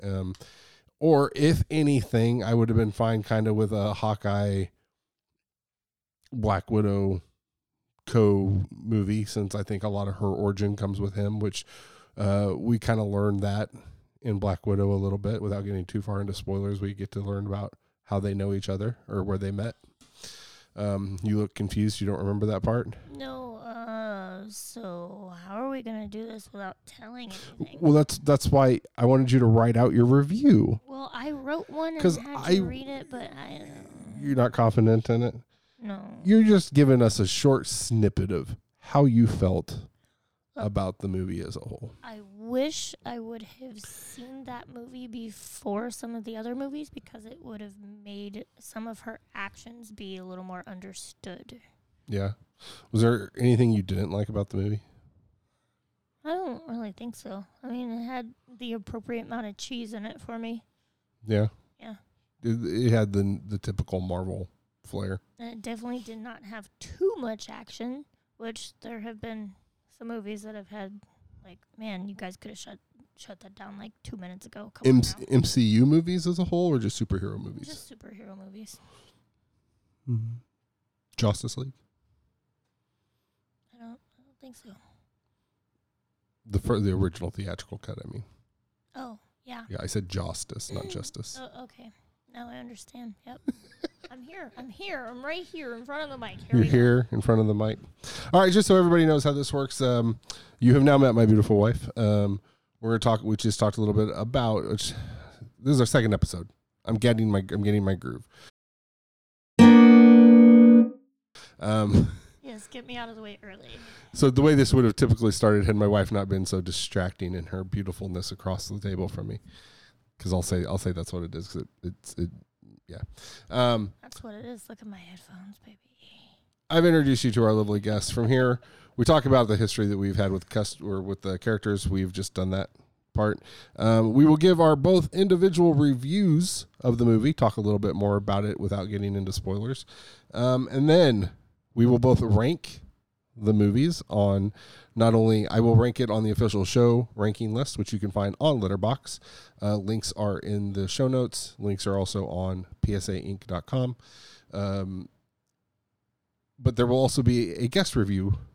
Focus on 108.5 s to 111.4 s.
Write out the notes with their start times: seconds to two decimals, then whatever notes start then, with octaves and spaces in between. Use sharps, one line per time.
109.59 A#3 B3 D4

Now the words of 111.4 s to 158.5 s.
Um, Yes, get me out of the way early. so the way this would have typically started had my wife not been so distracting in her beautifulness across the table from me, because I'll say I'll say that's what it is. 'cause it, it's it, yeah. Um, That's what it is. Look at my headphones, baby. I've introduced you to our lovely guests. From here, we talk about the history that we've had with cust- or with the characters. We've just done that part. Um, we will give our both individual reviews of the movie, talk a little bit more about it without getting into spoilers, um, and then we will both rank the movies on not only I will rank it on the official show ranking list, which you can find on Letterboxd. Uh, links are in the show notes. Links are also on psaink.com. Um, but there will also be a guest review